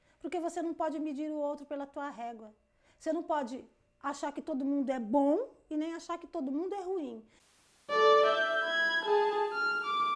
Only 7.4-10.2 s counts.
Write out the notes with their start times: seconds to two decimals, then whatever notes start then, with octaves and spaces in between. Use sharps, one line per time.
7.90 A4 D5
8.25 E5 G6
8.63 B5 G#6
9.04 G#4 A5
9.53 F6
9.84 D6